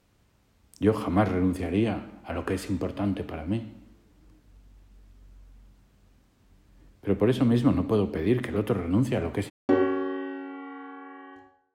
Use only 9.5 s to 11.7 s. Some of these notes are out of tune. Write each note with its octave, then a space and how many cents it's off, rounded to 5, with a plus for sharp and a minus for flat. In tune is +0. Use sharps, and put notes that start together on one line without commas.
C#4 +0 F#4 +35 A#4 -15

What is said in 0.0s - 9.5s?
Yo jamás renunciaría a lo que es importante para mí. Pero por eso mismo no puedo pedir que el otro renuncie a lo que es